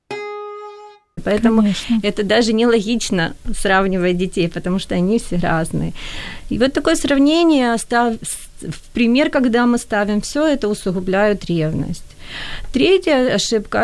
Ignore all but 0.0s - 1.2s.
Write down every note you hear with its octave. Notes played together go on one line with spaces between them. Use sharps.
G#4